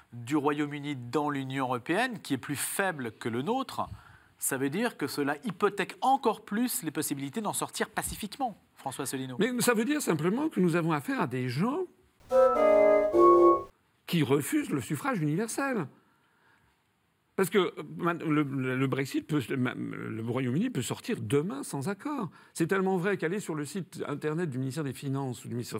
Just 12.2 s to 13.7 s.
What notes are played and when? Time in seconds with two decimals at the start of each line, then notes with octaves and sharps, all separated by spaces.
12.31 B3 C5 E6
12.55 D3 A#3 G#4 D#5
13.13 C2 G2 F4 C#6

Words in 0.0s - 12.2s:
du Royaume-Uni dans l'Union européenne, qui est plus faible que le nôtre, ça veut dire que cela hypothèque encore plus les possibilités d'en sortir pacifiquement, François Asselineau. Mais ça veut dire simplement que nous avons affaire à des gens